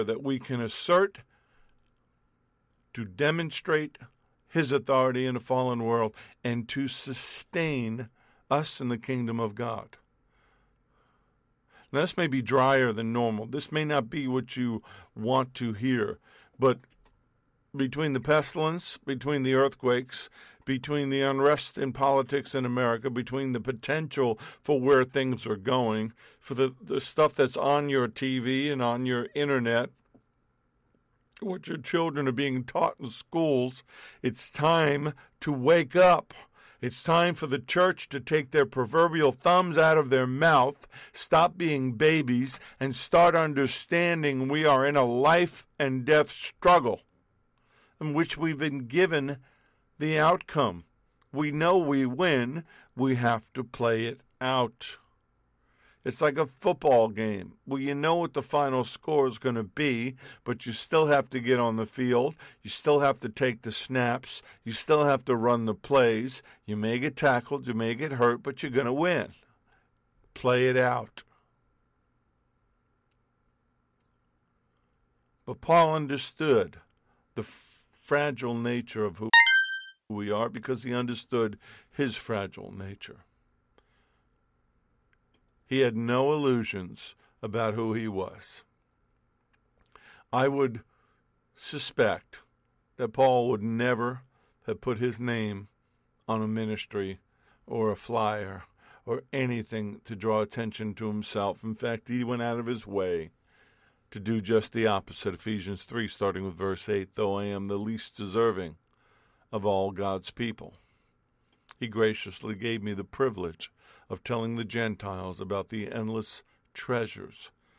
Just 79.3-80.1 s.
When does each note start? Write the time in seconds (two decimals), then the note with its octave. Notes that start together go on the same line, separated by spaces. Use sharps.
79.33 A#5
79.40 C7
79.46 G6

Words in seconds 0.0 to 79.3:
that we can assert to demonstrate his authority in a fallen world and to sustain us in the kingdom of God. Now, this may be drier than normal. This may not be what you want to hear, but between the pestilence, between the earthquakes, between the unrest in politics in America, between the potential for where things are going, for the, the stuff that's on your TV and on your internet, what your children are being taught in schools, it's time to wake up. It's time for the church to take their proverbial thumbs out of their mouth, stop being babies, and start understanding we are in a life and death struggle in which we've been given the outcome. We know we win, we have to play it out. It's like a football game. Well, you know what the final score is going to be, but you still have to get on the field. You still have to take the snaps. You still have to run the plays. You may get tackled, you may get hurt, but you're going to win. Play it out. But Paul understood the fragile nature of who